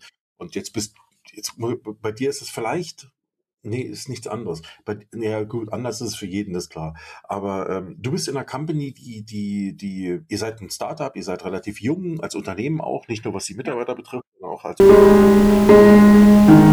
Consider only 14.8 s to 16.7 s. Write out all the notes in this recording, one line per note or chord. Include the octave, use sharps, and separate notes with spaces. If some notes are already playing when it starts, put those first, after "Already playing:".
Already playing: G3
G#3
G#3
D#3